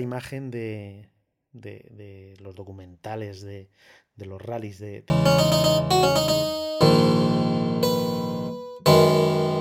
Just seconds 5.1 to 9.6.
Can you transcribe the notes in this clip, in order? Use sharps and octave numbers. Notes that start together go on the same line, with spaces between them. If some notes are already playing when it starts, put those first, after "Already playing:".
Already playing: E2 C#3 G#3
C#4
D#4
D#4
D#4
F#4
C#4
D#4
D#4
A#1 G#2 D#3
B4
F#2 D#3 G#3 B4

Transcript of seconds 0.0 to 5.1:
imagen de, de, los documentales de, los rallies de,